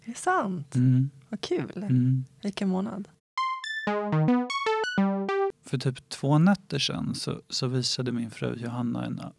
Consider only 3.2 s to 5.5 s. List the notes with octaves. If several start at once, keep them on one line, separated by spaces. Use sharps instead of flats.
C6
A6
G#3
D#3
B3
C#6
A4
F#6
G3
G4